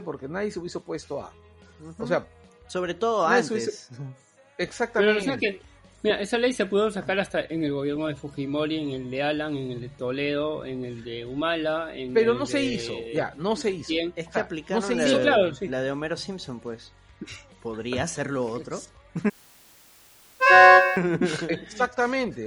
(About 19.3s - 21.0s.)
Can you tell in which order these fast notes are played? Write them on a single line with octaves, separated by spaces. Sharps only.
C5 C#5 F#4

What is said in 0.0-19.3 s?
porque nadie se hubiese opuesto a. O sea, sobre todo antes. Pero exactamente. que, mira, esa ley se pudo sacar hasta en el gobierno de Fujimori, en el de Alan, en el de Toledo, en el de Humala. En Pero el no se de- hizo, ya, no se hizo. Es que sea, aplicaron no se la, hizo. de, claro, sí. la de Homero Simpson, pues. ¿Podría ser lo otro?